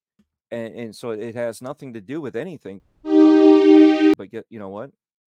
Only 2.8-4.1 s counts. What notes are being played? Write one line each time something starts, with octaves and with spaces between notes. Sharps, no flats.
D#4 G4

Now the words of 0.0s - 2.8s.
and and so it has nothing to do with anything.